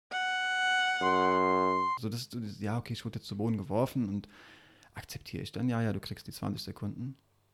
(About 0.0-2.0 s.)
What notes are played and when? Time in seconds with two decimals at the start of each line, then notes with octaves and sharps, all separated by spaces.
0.12 F#5
1.02 F#2 C6